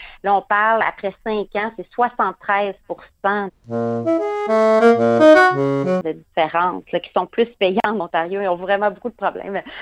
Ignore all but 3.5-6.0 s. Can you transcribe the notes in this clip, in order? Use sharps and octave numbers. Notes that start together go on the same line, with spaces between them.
A#2
E4
G#4
A3
A#3
A#2
D#4
F#4
C#3
F#3